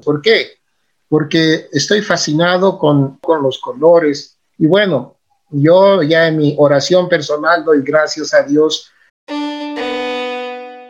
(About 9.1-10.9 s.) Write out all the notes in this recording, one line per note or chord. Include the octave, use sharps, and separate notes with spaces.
D4
B3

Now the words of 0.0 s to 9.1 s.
¿Por qué? Porque estoy fascinado con los colores. Y bueno, yo ya en mi oración personal doy gracias a Dios